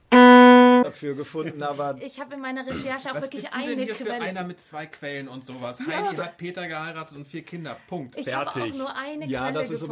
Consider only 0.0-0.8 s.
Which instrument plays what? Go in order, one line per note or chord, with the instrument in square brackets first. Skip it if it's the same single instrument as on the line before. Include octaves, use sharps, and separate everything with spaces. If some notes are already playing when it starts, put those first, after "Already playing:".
[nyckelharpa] B3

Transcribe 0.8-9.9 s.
dafür gefunden, aber ich habe in meiner Recherche auch Was wirklich bist du eine denn hier Quelle. Für einer mit zwei Quellen und sowas. Ja, Heidi hat Peter geheiratet und vier Kinder. Punkt. Ich habe auch nur eine ja, Quelle das ist gefunden.